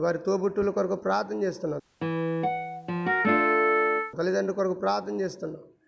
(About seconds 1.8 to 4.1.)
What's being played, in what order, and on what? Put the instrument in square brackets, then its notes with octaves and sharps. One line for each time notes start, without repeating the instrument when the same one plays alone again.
[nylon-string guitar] E3
F#5
F3
[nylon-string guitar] F#4 [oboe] A#4
[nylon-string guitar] A3 D4 F4 [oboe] A4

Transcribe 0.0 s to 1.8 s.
వారి తోబుట్టుల కొరకు ప్రార్థన చేస్తున్నాం.